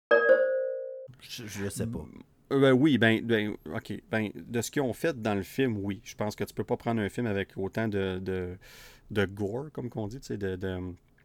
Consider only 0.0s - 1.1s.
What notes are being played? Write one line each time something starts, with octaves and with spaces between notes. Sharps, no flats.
A#4 D5
C5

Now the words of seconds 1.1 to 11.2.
Je ne sais pas. Ben oui, ben, ben, ok. Ben, de ce qu'ils ont fait dans le film, oui. Je pense que tu peux pas prendre un film avec autant de, de gore, comme on dit, de, de,